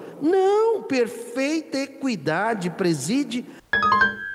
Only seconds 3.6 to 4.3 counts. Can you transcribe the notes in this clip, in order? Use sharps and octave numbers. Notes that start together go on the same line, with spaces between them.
G#6
D#6
C6
G6